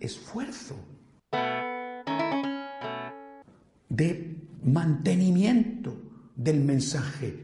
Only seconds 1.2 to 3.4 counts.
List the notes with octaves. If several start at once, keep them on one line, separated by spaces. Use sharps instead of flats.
B2 A3 B3
D#3 A3 C#4
E4
C#4
C#4
B2 A3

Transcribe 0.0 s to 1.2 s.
esfuerzo